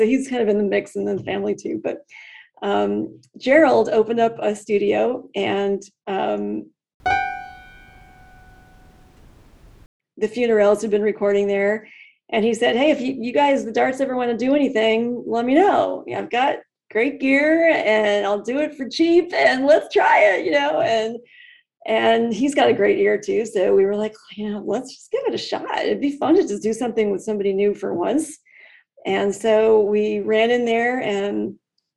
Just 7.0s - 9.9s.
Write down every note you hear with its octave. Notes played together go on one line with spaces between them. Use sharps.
F#5 G5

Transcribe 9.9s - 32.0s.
the funerals had been recording there. And he said, "Hey, if you, you guys, the Darts, ever want to do anything, let me know. I've got great gear, and I'll do it for cheap, and let's try it, you know." And and he's got a great ear too. So we were like, you know, let's just give it a shot. It'd be fun to just do something with somebody new for once. And so we ran in there and